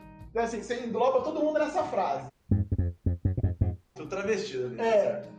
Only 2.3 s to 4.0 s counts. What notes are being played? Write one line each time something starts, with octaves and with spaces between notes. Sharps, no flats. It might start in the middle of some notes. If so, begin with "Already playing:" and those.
F2 G#2
F#2
F2
F2
F#2
A#2
F2 G#2
F2 G#2